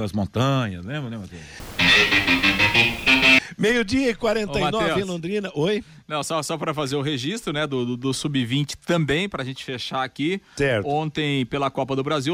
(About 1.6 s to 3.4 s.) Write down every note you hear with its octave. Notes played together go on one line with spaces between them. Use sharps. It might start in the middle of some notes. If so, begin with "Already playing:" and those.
F2
G2
G#2
G2
F2
G2
G#2
A#2
C3
C3